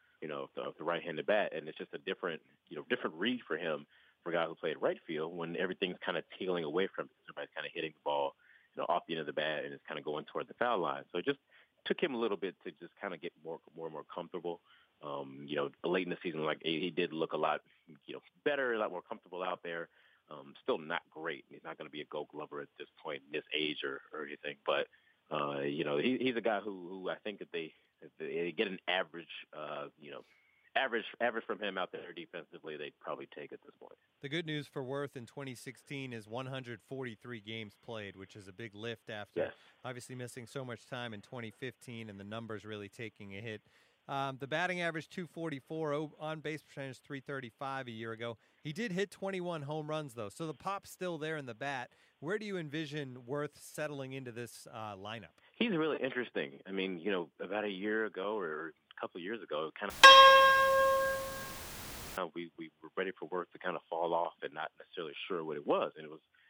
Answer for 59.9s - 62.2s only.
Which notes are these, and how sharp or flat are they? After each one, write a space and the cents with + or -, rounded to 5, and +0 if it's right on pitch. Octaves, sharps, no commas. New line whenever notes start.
C5 +45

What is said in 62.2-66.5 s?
of we we were ready for Werth to kind of fall off and not necessarily sure what it was, and it was